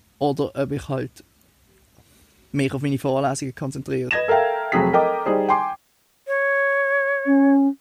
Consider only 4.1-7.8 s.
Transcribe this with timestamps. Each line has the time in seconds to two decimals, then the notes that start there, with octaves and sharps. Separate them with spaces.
4.11 B4 D#5 G#6 A#6 E7
4.28 A4 A#4 E5 F5 G5
4.72 F1 F#3 C4 G#4 A4 B6
4.93 A4 A#4 D#5 G5 D6
5.26 G3 D#4 G#4 C5
5.49 G5 G#5 C6 D6
6.27 C#5
7.26 C#4